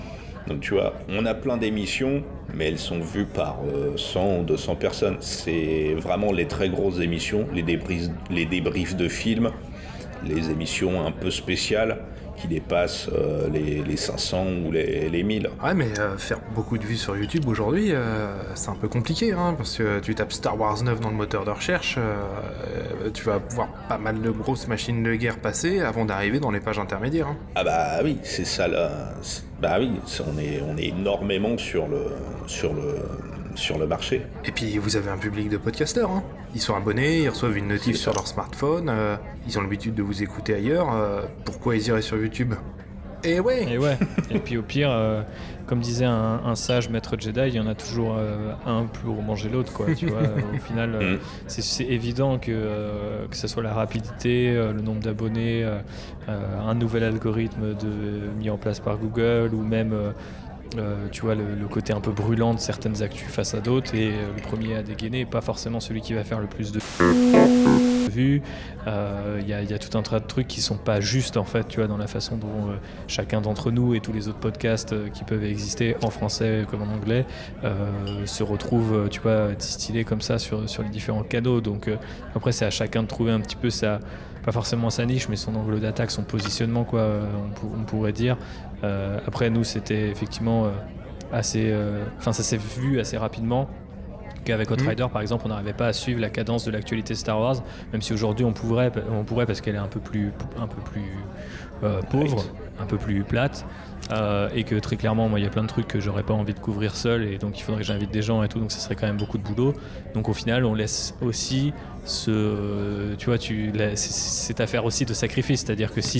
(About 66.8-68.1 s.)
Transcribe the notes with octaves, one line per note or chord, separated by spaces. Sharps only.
F2 B3
C#3 F3 A3
C#2